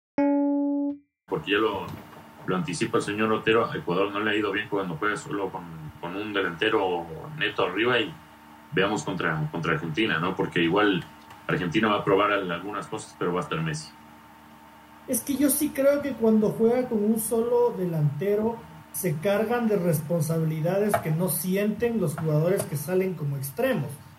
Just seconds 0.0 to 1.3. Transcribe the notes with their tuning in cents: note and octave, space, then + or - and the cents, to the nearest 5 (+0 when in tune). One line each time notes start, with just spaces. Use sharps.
C#4 +45